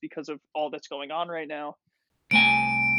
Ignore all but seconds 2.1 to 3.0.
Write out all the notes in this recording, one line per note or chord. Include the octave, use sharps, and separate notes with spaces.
C2 A3 G#5 D7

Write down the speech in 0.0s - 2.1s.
because of all that's going on right now.